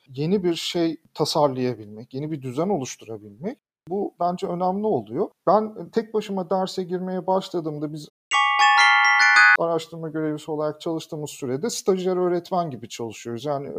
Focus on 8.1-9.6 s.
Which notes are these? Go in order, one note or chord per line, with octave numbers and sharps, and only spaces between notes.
G#5 C#6 D6 B6 C#7 F7
G#5 C#6 A6 E7
A#5 F6 B6 C7 D7 G7
B6
F#6 A6 C7 D7
D#6 F#6 G#6 C7 D7 D#7